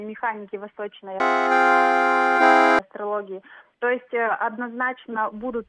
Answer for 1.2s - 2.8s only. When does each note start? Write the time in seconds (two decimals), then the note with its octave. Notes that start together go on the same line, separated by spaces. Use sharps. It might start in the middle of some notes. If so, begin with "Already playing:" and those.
Already playing: C4 F4 G#4 E5 F#5
1.51 F5 G5
2.40 C4 E4 G#4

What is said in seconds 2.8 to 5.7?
астрологии. То есть э, однозначно будут